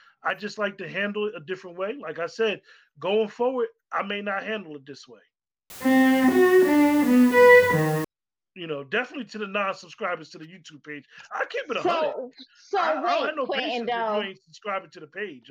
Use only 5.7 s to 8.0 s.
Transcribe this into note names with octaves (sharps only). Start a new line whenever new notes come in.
C4
F#4
D4
B3
B4
D#3